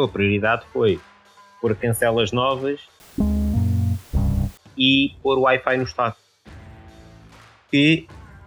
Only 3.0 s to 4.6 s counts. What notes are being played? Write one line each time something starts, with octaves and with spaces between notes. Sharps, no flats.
D2 G#3 C4
F#2 A#2 A#3
D1 C2 G2 C#3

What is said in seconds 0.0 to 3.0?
A prioridade foi pôr cancelas novas